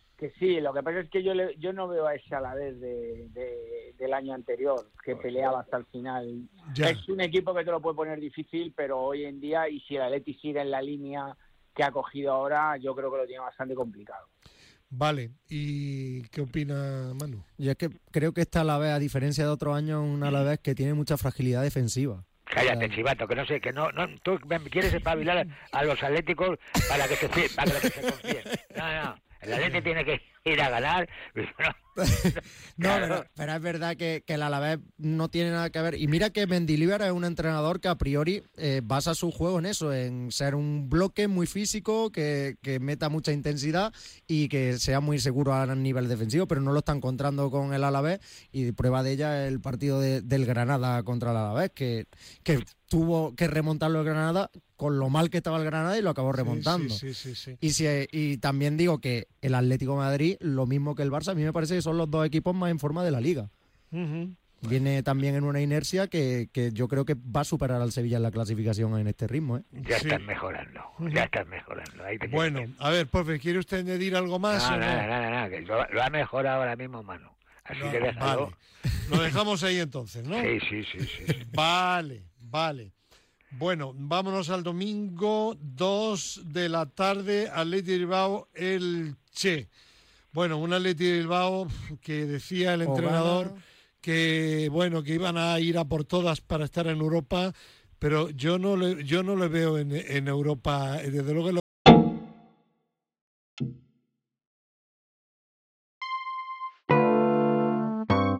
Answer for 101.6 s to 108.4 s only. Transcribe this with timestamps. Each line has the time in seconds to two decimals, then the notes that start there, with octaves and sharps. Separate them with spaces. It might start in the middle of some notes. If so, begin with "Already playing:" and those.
101.86 D#3 E3 F#3 A3 A#3 C#4
106.02 C6
106.91 D3 A3 F4 B4
108.10 G2 C4 C#6